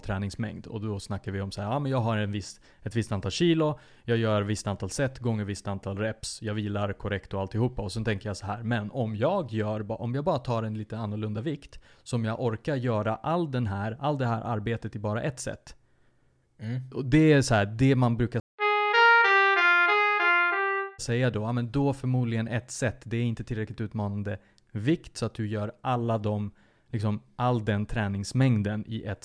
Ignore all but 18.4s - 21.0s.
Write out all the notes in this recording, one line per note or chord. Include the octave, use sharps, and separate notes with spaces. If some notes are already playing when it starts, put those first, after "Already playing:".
G#4
A#4
G4
F4
G#4
F4
G4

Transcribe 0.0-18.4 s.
träningsmängd. Och då snackar vi om så här, ja men jag har en viss, ett visst antal kilo, jag gör visst antal set gånger visst antal reps, jag vilar korrekt och alltihopa. Och så tänker jag så här, men om jag gör, om jag bara tar en lite annorlunda vikt, som jag orkar göra all den här, all det här arbetet i bara ett set, Mm. och det är så här, det man brukar